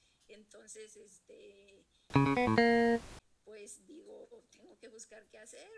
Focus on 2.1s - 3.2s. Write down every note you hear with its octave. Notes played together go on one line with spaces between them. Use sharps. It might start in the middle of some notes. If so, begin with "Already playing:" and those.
C#3
C#3
B3
A2
A#3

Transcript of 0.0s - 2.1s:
Entonces, este